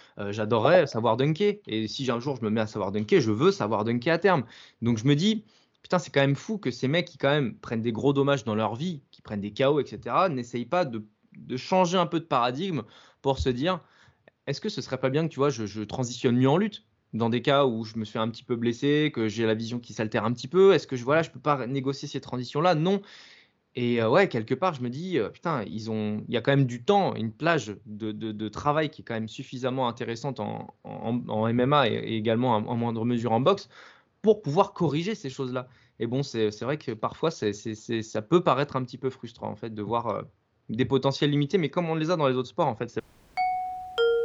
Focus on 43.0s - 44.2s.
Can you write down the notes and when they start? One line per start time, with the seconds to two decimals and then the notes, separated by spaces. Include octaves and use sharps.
43.37 F#5
43.98 A#4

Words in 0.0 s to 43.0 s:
j'adorerais savoir dunker. Et si un jour je me mets à savoir dunker, je veux savoir dunker à terme. Donc je me dis, putain, c'est quand même fou que ces mecs qui quand même prennent des gros dommages dans leur vie, qui prennent des chaos, etc., n'essayent pas de, changer un peu de paradigme pour se dire, est-ce que ce serait pas bien que tu vois, je, transitionne mieux en lutte? Dans des cas où je me suis un petit peu blessé, que j'ai la vision qui s'altère un petit peu Est-ce que je voilà, je peux pas négocier ces transitions-là? Non. Et ouais, quelque part, je me dis, putain, ils ont, il y a quand même du temps, une plage de, travail qui est quand même suffisamment intéressante en, MMA et, également en, moindre mesure en boxe pour pouvoir corriger ces choses-là. Et bon, c'est vrai que parfois, ça peut paraître un petit peu frustrant en fait de voir des potentiels limités, mais comme on les a dans les autres sports, en fait, c'est